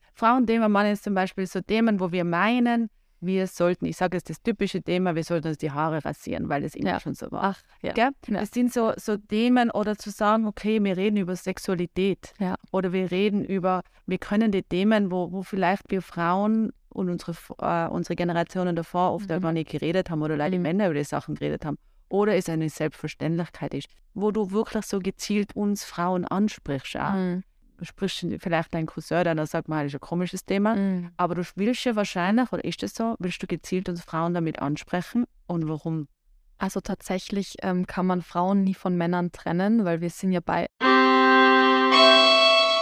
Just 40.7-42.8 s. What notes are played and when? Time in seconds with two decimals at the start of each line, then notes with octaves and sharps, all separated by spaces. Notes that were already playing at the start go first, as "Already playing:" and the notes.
40.81 C4 G4
41.92 E5 C#6